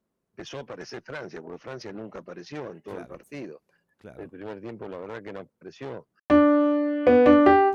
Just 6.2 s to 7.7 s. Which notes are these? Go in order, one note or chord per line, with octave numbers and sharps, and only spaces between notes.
D4
B3
D4
G4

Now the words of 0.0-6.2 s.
empezó a aparecer Francia, porque Francia nunca apareció en todo el partido. El primer tiempo la verdad que no apareció.